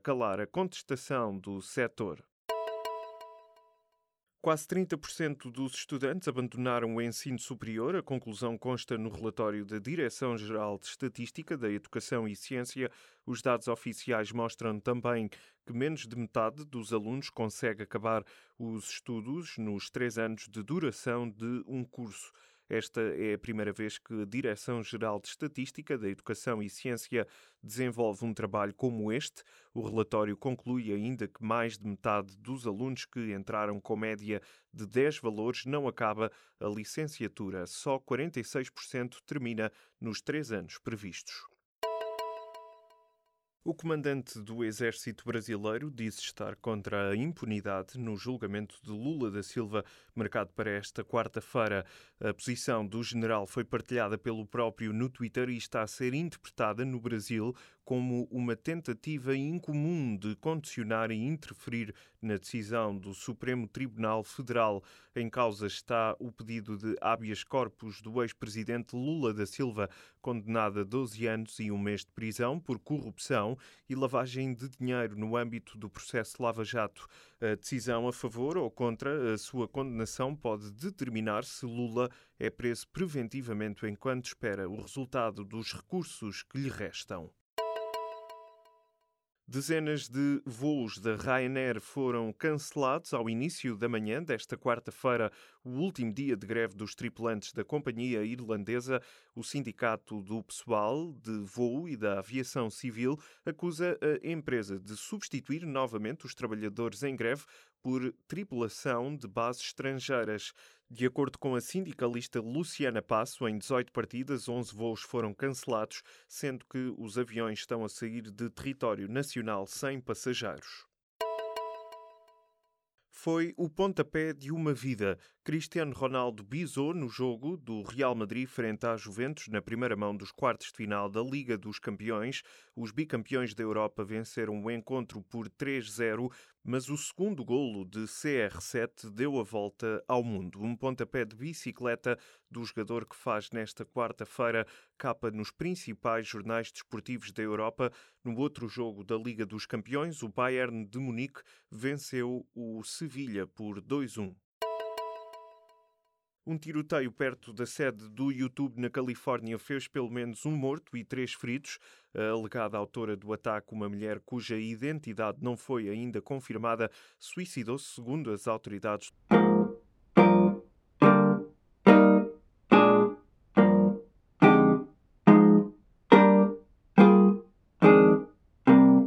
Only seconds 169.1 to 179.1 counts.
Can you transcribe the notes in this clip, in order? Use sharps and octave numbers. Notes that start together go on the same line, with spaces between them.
G#2 F3 A#3
G2 F3 A#3 F4 A#4
D3 G3 A#3
G3 A#3 D#4
A#2 G#3 D4 G#4
G2 F3 A#3
F2 D3 G#3 D#4 G4
G#2 F3 G#3 D#4
G3 A#3 D4 G4 A#4
G3 A#3 F4 G#4
F2 D#3 G#3 D4 G#4
C3 G3 A#3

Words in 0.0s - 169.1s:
calar a contestação do setor. Quase 30% dos estudantes abandonaram o ensino superior. A conclusão consta no relatório da Direção-Geral de Estatística da Educação e Ciência. Os dados oficiais mostram também que menos de metade dos alunos consegue acabar os estudos nos três anos de duração de um curso. Esta é a primeira vez que a Direção-Geral de Estatística da Educação e Ciência desenvolve um trabalho como este. O relatório conclui ainda que mais de metade dos alunos que entraram com média de 10 valores não acaba a licenciatura. Só 46% termina nos três anos previstos. O comandante do Exército Brasileiro disse estar contra a impunidade no julgamento de Lula da Silva, marcado para esta quarta-feira. A posição do general foi partilhada pelo próprio no Twitter e está a ser interpretada no Brasil como uma tentativa incomum de condicionar e interferir na decisão do Supremo Tribunal Federal. Em causa está o pedido de habeas corpus do ex-presidente Lula da Silva, condenado a 12 anos e um mês de prisão por corrupção e lavagem de dinheiro no âmbito do processo Lava Jato. A decisão a favor ou contra a sua condenação pode determinar se Lula é preso preventivamente enquanto espera o resultado dos recursos que lhe restam. Dezenas de voos da Ryanair foram cancelados ao início da manhã desta quarta-feira, o último dia de greve dos tripulantes da companhia irlandesa. O Sindicato do Pessoal de Voo e da Aviação Civil acusa a empresa de substituir novamente os trabalhadores em greve por tripulação de bases estrangeiras. De acordo com a sindicalista Luciana Passo, em 18 partidas, 11 voos foram cancelados, sendo que os aviões estão a sair de território nacional sem passageiros foi o pontapé de uma vida. Cristiano Ronaldo bisou no jogo do Real Madrid frente à Juventus na primeira mão dos quartos de final da Liga dos Campeões. Os bicampeões da Europa venceram o encontro por 3-0, mas o segundo golo de CR7 deu a volta ao mundo. Um pontapé de bicicleta do jogador que faz nesta quarta-feira capa nos principais jornais desportivos da Europa. No outro jogo da Liga dos Campeões, o Bayern de Munique venceu o Sevilha por 2-1. Um tiroteio perto da sede do YouTube na Califórnia fez pelo menos um morto e três feridos. A alegada autora do ataque, uma mulher cuja identidade não foi ainda confirmada, suicidou-se segundo as autoridades